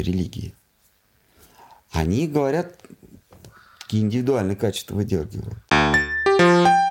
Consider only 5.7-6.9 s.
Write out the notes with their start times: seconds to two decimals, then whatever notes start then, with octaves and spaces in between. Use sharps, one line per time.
5.71 D2
5.94 A6
6.26 G4
6.39 F3
6.65 G5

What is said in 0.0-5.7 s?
религии, они говорят, такие индивидуальные качества выдергивают.